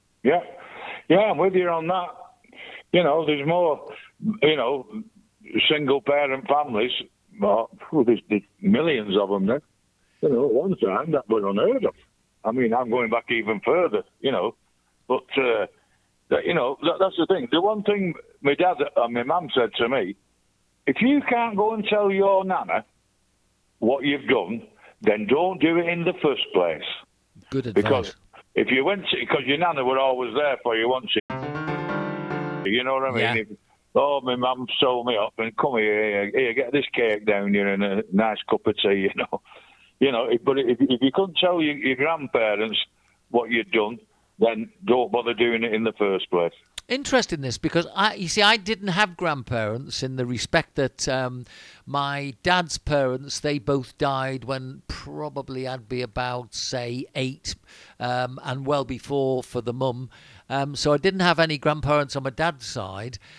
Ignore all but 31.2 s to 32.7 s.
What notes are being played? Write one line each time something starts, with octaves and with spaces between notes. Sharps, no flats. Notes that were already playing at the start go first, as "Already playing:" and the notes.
C3
D3
D#3
D3 F3
F3
D#3 G3
D3 F3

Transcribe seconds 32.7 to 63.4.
You know what I mean? Yeah. If, oh, my mum sold me up and come here, here, get this cake down here and a nice cup of tea, you know. You know, if- but if, if you couldn't tell your, your grandparents what you'd done, then don't bother doing it in the first place. Interesting this because I, you see, I didn't have grandparents in the respect that um, my dad's parents they both died when probably I'd be about say eight, um, and well before for the mum. Um, so I didn't have any grandparents on my dad's side.